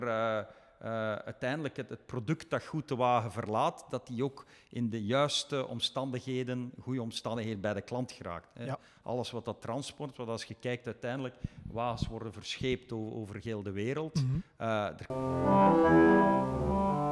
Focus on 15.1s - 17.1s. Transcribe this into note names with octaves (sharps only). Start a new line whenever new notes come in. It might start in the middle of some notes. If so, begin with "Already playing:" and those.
Already playing: C3
F2
G3 D4
D4
E3 C4
E2 E4
G3
C3
D2
G3
D3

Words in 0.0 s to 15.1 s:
uh, uh, uiteindelijk het, het, product dat goed de wagen verlaat, dat die ook in de juiste omstandigheden, goede omstandigheden bij de klant geraakt. Hè. Ja. Alles wat dat transport, wat als je kijkt uiteindelijk, wagens worden verscheept over, over heel de wereld. Mm -hmm. uh, er